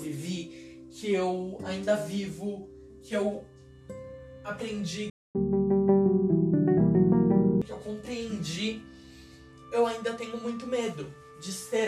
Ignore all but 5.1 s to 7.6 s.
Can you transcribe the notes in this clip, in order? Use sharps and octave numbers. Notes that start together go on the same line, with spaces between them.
D2 D3 F#3 G3 A#3 G4
G3 G4
G3 G4
G3 G4
F#3 F#4
E3 E4
D3 D4
F#4
C#2 B2 E3 G3 A#3 E4
F#3 F#4
A#3 A#4
G3 G4